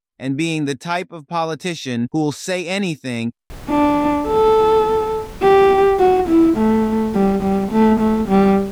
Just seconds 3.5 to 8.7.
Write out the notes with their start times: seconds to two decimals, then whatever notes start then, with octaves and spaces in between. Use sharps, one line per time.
3.70 D4
4.27 A4
5.42 G4
6.00 F#4
6.29 E4
6.57 A3
7.14 G3
7.43 G3
7.72 A3
8.00 A3
8.28 G3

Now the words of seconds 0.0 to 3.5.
and being the type of politician who will say anything